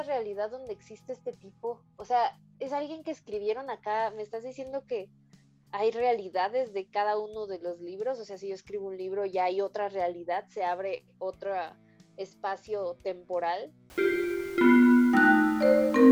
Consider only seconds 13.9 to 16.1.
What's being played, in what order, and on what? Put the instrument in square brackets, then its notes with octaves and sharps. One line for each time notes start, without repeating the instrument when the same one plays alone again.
[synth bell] F4 G4
B3 F4
[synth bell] A3 D#4 [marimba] G5 F#6
[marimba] C5 D5
C4 A#4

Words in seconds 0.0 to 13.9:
realidad donde existe este tipo? O sea, es alguien que escribieron acá. Me estás diciendo que hay realidades de cada uno de los libros. O sea, si yo escribo un libro, ya hay otra realidad, se abre otra espacio temporal